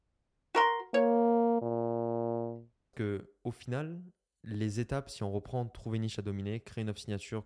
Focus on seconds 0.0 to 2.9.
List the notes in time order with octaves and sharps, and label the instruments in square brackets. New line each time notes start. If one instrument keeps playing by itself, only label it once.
[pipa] F#4 A#4 C6
[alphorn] A#3 [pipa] C#5
[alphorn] A#2